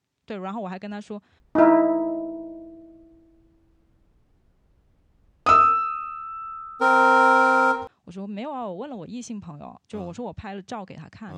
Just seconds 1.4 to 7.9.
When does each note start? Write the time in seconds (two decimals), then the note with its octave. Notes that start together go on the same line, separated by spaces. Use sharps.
1.55 D#4 E4
5.46 D#6 E6
6.81 C4 A#4